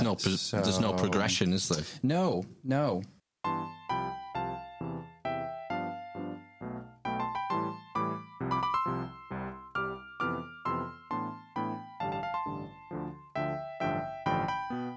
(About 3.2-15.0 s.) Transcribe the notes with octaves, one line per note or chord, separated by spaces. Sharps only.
G2 E3 B3 A5 C6
C2 C3 F3 G5 B5
C2 C3 F3 F5 A5
E2 C3 E3
E2 C3 E3 E5 G5
G2 F3 B3 D4 F5 A5
G2 F3 B3 D4
B1 B2 A3
B1 B2 A3 G5 B5
A5 C6
G5 B5
A2 E3 G3 A5 C6
A2 E3 G3 B5 D6
C2 C3 F3
B5 D6
B5 D6
C6 E6
C2 C3 F3
C2 C3 G3
C2 C3 G3 D6 F6
F2 C3 E3 B3 D6 F6
F2 C3 E3 B3 C6 E6
A2 E3 B3 D4 A5 C6
A2 E3 B3 D4 G5 B5
A1 G2 D3 G3 F5 A5
F5 A5
F5 A5
A5 C6
A1 G2 D3 G3
D2 D3 F3
D2 D3 F3 E5 G5
A1 G2 D3 F3 E5 G5
A1 G2 D3 F3 G5 B5
G5 B5
B2 B3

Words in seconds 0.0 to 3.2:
it. no pro- there's no progression, is there? no, no.